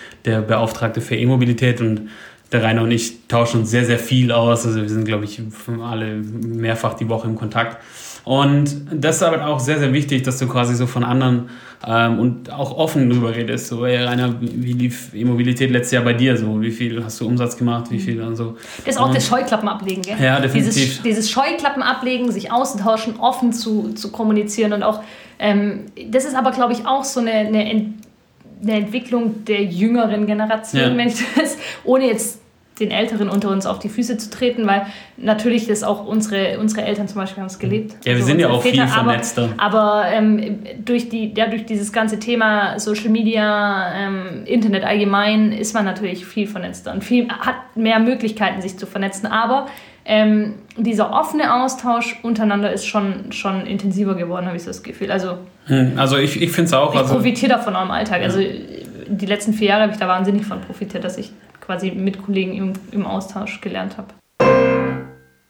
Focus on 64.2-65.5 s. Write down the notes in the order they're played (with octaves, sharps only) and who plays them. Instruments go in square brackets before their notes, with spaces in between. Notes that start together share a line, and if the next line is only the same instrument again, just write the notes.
[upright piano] C2 C3 G3 A#3 C5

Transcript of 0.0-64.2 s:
der Beauftragte für E-Mobilität und der Rainer und ich tauschen uns sehr, sehr viel aus. Also wir sind, glaube ich, alle mehrfach die Woche im Kontakt. Und das ist aber auch sehr, sehr wichtig, dass du quasi so von anderen ähm, und auch offen drüber redest. So, ey, Rainer, wie lief E-Mobilität letztes Jahr bei dir so? Wie viel hast du Umsatz gemacht? Wie viel und so? Das ist auch und, das Scheuklappen ablegen, gell? Ja, definitiv. Dieses, dieses Scheuklappen ablegen, sich austauschen, offen zu, zu kommunizieren und auch, ähm, das ist aber, glaube ich, auch so eine, eine, eine Entwicklung der jüngeren Generation, ja. wenn ich das, ohne jetzt den Älteren unter uns auf die Füße zu treten, weil natürlich das auch unsere, unsere Eltern zum Beispiel haben es gelebt. Ja, wir also sind ja auch Väter, viel vernetzter. Aber, aber ähm, durch, die, ja, durch dieses ganze Thema Social Media, ähm, Internet allgemein, ist man natürlich viel vernetzter und viel, hat mehr Möglichkeiten, sich zu vernetzen. Aber ähm, dieser offene Austausch untereinander ist schon, schon intensiver geworden, habe ich das Gefühl. Also, hm, also ich, ich finde es auch. Ich also, profitiere davon auch im Alltag. Ja. Also die letzten vier Jahre habe ich da wahnsinnig von profitiert, dass ich quasi mit Kollegen im, im Austausch gelernt habe.